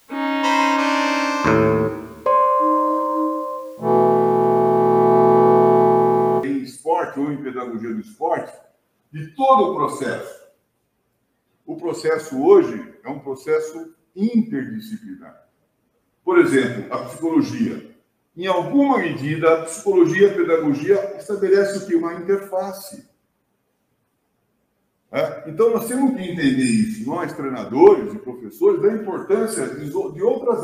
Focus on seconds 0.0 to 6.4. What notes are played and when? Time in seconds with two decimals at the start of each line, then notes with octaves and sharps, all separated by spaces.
0.11 C#4 D#4
0.44 C5 A#5 B5
0.78 D4 C5
1.45 D#2 A2
2.26 C5 D5 C6
2.61 D#4
3.80 B2 E3 A3